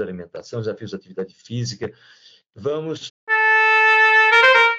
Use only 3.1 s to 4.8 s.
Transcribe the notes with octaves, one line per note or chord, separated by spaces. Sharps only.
A4
A#4
C5
A#4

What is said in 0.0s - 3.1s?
da alimentação, os desafios da atividade física, vamos